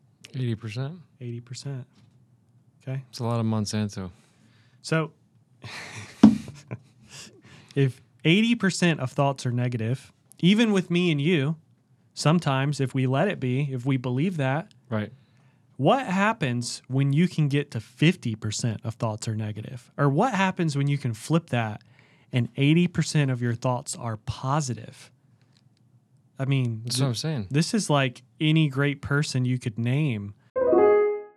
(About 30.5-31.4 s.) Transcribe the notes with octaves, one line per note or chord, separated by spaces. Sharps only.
C5
B4
D#5
F#4
G#4